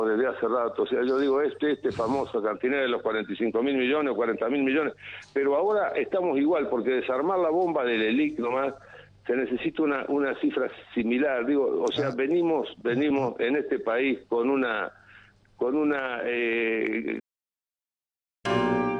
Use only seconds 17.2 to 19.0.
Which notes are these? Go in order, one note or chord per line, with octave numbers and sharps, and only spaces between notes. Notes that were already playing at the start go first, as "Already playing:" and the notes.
B1 A#2 G4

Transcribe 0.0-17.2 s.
Desde hace rato. O sea, yo digo, este, este famoso cantinero de los 45 mil millones o 40 mil millones, pero ahora estamos igual, porque desarmar la bomba del ELIC nomás se necesita una, una cifra similar. Digo, o sea, ah. venimos, venimos en este país con una con una eh,